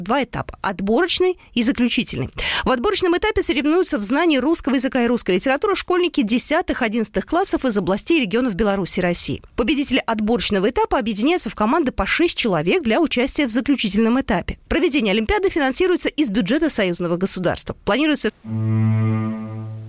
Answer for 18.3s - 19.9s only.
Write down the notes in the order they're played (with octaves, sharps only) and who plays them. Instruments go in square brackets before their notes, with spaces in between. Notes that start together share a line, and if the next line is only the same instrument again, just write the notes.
[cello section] A2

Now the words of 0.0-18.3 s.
в два этапа– отборочный и заключительный. В отборочном этапе соревнуются в знании русского языка и русской литературы школьники 10-11 классов из областей и регионов Беларуси и России. Победители отборочного этапа объединяются в команды по 6 человек для участия в заключительном этапе. Проведение Олимпиады финансируется из бюджета союзного государства. Планируется,